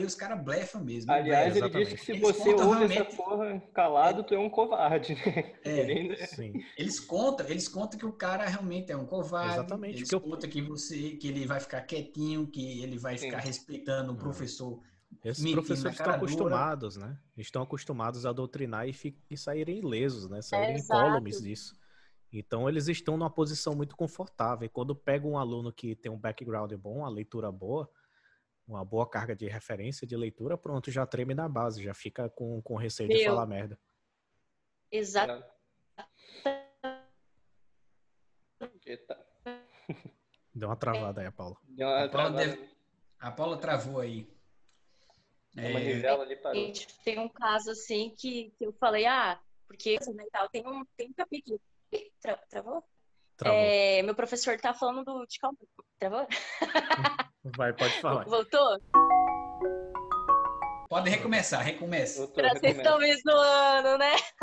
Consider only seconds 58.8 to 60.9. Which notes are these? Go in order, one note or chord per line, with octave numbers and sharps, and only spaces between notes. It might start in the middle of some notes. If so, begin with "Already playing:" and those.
C#4 E4 B4 C#6
F#5
G#5
F#4 C#5
B5
D#6
D#4 A#4 C#5 C#6
B5
G#5